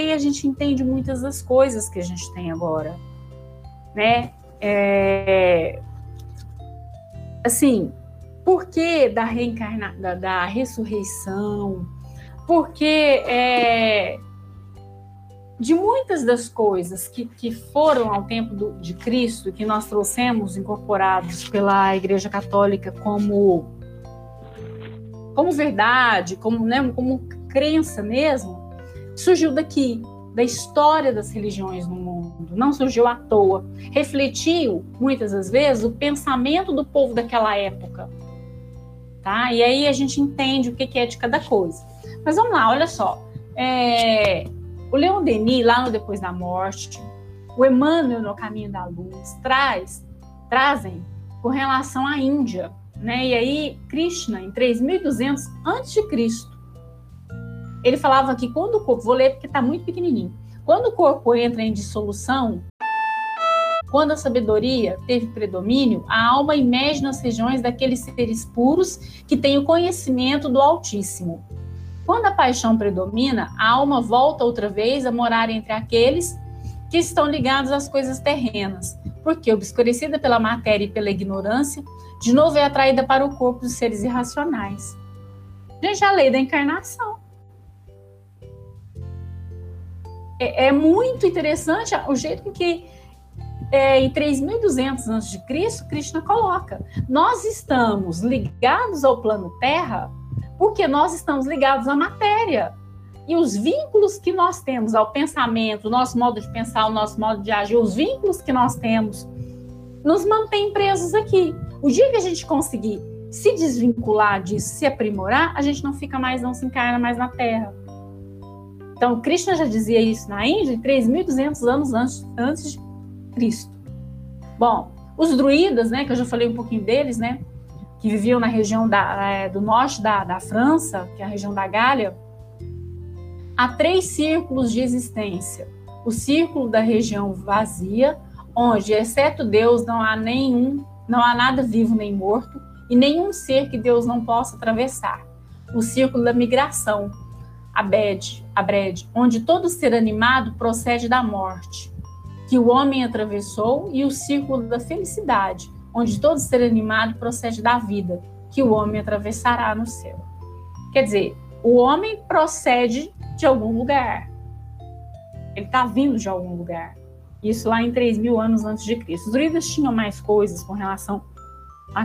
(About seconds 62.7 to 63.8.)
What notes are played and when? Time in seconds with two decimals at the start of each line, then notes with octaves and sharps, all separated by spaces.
62.81 A5
63.38 E5